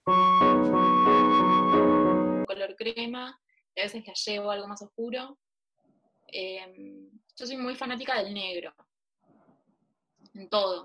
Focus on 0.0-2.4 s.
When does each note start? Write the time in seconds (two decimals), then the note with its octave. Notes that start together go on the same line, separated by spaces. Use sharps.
0.07 F#3 C#6
0.41 B3 D#4 G#4 C#5
0.73 F#3 C#6
1.05 B3 D#4 G#4 C#5
1.39 F#3
1.72 B3 D#4 G#4 C#5
2.05 F#3